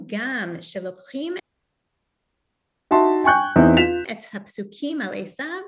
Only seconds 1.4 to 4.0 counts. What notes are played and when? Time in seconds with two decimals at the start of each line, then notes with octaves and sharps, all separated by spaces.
2.91 D#4 F#4 E5 A5 C6
3.24 G5 G#5 C#6 F#6 G6
3.56 E2 C4 D#4 E5
3.77 F4 B6 E7 F7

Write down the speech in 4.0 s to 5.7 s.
את הפסוקים על עשיו